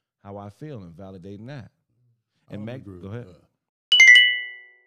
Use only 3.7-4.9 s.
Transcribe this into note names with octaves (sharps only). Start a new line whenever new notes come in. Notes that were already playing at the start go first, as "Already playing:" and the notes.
F#7
C7
B6
F#7